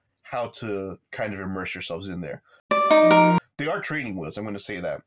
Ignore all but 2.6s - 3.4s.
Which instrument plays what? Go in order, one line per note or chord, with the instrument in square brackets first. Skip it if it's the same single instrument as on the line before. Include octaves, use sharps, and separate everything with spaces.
[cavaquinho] D5
D#4
[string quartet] F3
[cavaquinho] A#4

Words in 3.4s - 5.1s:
They are training wheels, I'm going to say that.